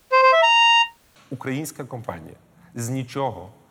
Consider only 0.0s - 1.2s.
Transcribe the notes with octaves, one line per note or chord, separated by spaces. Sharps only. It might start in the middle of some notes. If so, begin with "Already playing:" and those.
C5
C5
E5
A#5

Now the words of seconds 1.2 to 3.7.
українська компанія, з нічого